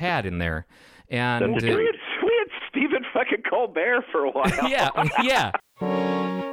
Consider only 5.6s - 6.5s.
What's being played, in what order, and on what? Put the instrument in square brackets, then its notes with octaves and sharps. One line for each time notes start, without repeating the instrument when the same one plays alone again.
[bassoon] D3 [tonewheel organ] F#3 [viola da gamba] C#4 A#4 C#5